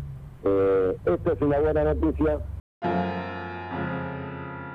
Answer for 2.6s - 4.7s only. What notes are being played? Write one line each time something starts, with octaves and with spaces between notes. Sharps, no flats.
F#2 F3 A3 F4
F2 C#3 F3 G#3